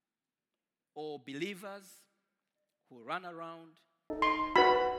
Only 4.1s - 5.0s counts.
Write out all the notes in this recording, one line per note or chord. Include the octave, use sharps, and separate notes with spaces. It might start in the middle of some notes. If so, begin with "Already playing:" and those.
Already playing: D#4 A4
C6
F#4 B4 B5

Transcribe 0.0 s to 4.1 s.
or believers who run around